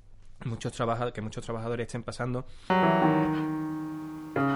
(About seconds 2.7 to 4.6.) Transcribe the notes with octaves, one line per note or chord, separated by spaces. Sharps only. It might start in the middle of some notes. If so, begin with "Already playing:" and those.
Already playing: F#3 G3
E3
D#3
C#3